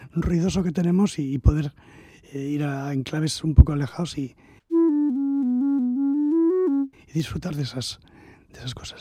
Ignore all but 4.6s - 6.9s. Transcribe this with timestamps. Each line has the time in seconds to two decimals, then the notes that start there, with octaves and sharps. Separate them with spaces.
4.71 E4
4.89 D4
5.10 B3
5.16 C#4
5.43 B3
5.61 C#4
5.79 B3
5.96 C#4
6.14 D4
6.32 E4
6.50 F#4
6.67 C#4